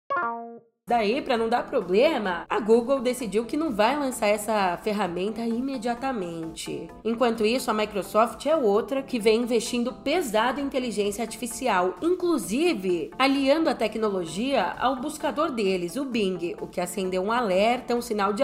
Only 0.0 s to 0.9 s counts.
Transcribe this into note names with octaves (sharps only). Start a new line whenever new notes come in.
C#5
F4
A#3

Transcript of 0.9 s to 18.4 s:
Daí, para não dar problema, a Google decidiu que não vai lançar essa ferramenta imediatamente. Enquanto isso, a Microsoft é outra que vem investindo pesado em inteligência artificial, inclusive aliando a tecnologia ao buscador deles, o Bing, o que acendeu um alerta, um sinal de